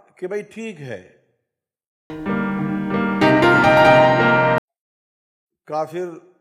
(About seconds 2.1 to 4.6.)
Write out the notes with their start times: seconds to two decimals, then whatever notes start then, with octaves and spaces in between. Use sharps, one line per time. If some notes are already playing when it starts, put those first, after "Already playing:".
Already playing: D#3
2.26 G3 A#3
2.59 D#3
2.90 G3 A#3
3.21 C3 D#4 G4
3.42 F4 A#4
3.53 F3 A#3
3.64 D#5 G5
3.77 A#5
3.85 C3 D#5 G5
4.17 F3 A#3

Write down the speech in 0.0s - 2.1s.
کہ بھائی ٹھیک ہے،